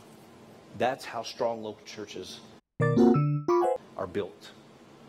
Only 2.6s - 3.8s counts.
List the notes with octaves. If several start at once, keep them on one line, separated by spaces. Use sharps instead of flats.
B2 D#3 A#4 D5 D6 A6
A#3 C4 F4 F#4 A#4 F#5
D3 E6
F4 B5 C#6 D6
B4 C5 E5 F#5 G#5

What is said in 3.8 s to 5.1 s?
are built.